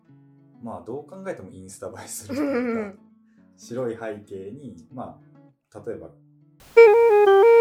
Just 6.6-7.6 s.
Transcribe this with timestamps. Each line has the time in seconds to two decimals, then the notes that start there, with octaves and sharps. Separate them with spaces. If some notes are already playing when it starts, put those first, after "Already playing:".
6.77 A#4
6.87 G#4
6.94 A#4
7.10 G#4
7.27 G4
7.43 A#4